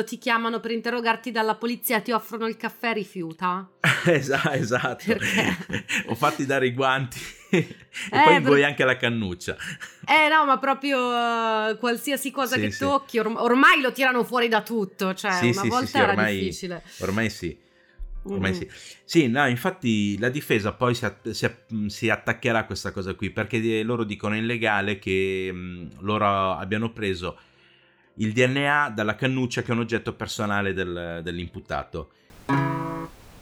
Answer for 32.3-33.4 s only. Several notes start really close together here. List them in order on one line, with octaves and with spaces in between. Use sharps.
C#3 F3 E3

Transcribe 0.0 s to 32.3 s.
ti chiamano per interrogarti dalla polizia ti offrono il caffè, rifiuta. esatto, esatto. Perché? Ho fatti dare i guanti e eh, poi vuoi per... anche la cannuccia. Eh no, ma proprio uh, qualsiasi cosa sì, che sì. tocchi, or- ormai lo tirano fuori da tutto, cioè sì, una volta era ormai, difficile. Ormai sì. Ormai mm. sì. Sì, no, infatti la difesa poi si, si, si, attaccherà a questa cosa qui perché loro dicono in legale che mh, mm, loro abbiano preso il DNA dalla cannuccia che è un oggetto personale del, dell'imputato.